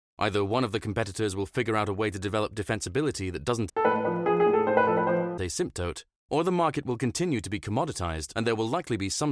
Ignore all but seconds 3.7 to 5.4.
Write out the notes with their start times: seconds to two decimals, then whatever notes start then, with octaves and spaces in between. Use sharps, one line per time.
3.76 A4
3.85 A2 B4
4.05 F3 B4
4.25 F3 G#4
4.40 G#4
4.46 A2
4.53 A4
4.67 A2 C5
4.77 B4
4.87 F3 A4
4.97 B4
5.07 F3 C5